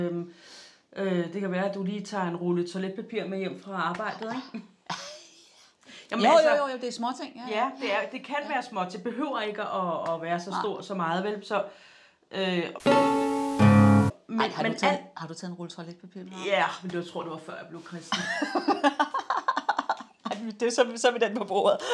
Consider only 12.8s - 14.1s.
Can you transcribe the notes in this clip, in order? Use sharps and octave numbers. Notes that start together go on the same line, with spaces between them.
C#4 A4
G#2 C#3